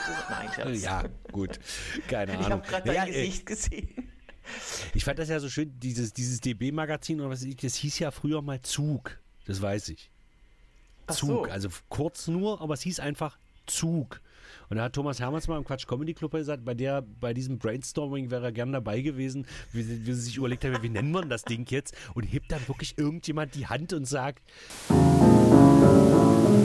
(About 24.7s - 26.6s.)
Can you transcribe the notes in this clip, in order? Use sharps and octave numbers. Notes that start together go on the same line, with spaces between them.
E2 C#3 F#3
A#2 F3 G#3 C4 D#4
C#2 C#3 E3 G#3 C#4
G2 D3 F#3 A3 C#4
A2 E3 A3 C#4 F4
B2 G#3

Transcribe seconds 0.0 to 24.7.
nein, Scherz. Ja, gut. Keine Ahnung. Ich habe gerade dein ja, Gesicht gesehen. Ich fand das ja so schön, dieses, dieses DB-Magazin oder was ich, das hieß ja früher mal Zug. Das weiß ich. Zug, so. also kurz nur, aber es hieß einfach Zug. Und da hat Thomas Hermanns mal im Quatsch Comedy Club gesagt, bei der, bei diesem Brainstorming wäre er gern dabei gewesen, wie, wie sie sich überlegt haben, wie nennen wir das Ding jetzt? Und hebt dann wirklich irgendjemand die Hand und sagt,